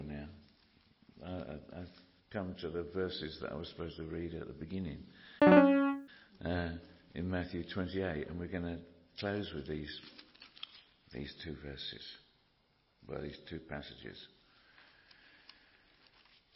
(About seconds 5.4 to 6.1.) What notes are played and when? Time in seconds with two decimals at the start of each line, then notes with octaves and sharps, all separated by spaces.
5.42 D4
5.47 F#3
5.52 D4
5.57 C#4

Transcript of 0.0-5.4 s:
now. I, I've come to the verses that I was supposed to read at the beginning.